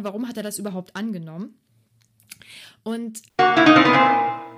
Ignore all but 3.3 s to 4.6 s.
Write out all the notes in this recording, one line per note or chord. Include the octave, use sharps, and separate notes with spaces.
A#3 F#4
A#2 E4
D#4
A#2 C4
B3
A#2 C4